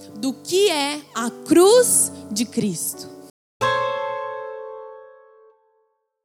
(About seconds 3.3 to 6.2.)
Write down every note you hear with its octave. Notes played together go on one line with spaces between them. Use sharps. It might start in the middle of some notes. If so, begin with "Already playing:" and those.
A4 C5 C#5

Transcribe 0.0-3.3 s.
do que é a cruz de Cristo.